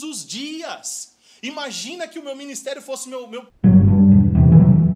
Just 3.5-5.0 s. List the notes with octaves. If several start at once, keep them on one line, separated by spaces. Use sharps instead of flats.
G1 F#3
G2
E1
E2 C3
E3
E1 F#3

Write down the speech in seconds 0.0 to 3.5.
os dias. Imagina que o meu ministério fosse meu, meu,